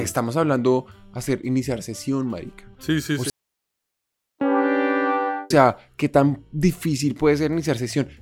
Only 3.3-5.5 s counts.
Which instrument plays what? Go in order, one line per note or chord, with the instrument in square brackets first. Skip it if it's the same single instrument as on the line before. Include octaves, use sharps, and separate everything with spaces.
[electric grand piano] C#4 [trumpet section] D4 G4 [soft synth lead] B4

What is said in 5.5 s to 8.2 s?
sea, qué tan difícil puede ser iniciar sesión.